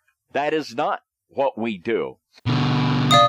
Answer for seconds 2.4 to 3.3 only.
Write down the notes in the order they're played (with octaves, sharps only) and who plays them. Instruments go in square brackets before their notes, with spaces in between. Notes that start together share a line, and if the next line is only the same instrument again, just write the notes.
[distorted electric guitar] B2 D3
[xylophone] D5 F5 D#6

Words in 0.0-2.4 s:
that is not what we do.